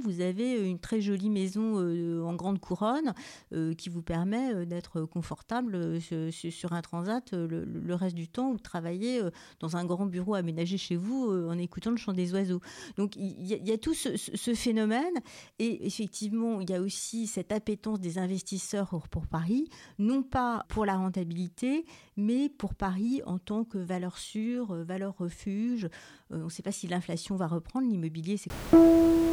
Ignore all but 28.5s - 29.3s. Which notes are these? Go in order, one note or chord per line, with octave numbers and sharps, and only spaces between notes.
E4